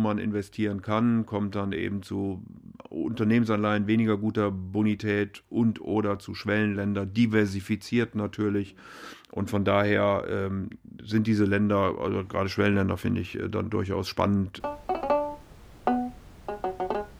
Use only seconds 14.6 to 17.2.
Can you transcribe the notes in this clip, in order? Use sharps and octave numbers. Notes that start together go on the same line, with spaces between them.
D4
F#4
E4
C#4
D4
B3
G#3
F#3
F#3
A3
G#3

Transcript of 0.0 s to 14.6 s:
man investieren kann, kommt dann eben zu Unternehmensanleihen weniger guter Bonität und oder zu Schwellenländer, diversifiziert natürlich. Und von daher ähm, sind diese Länder, also gerade Schwellenländer, finde ich äh, dann durchaus spannend